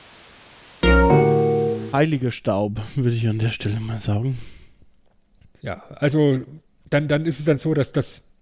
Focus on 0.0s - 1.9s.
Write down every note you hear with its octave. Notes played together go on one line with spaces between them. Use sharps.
B1 F3 C#4 A#4
A2 D3 F#4 G4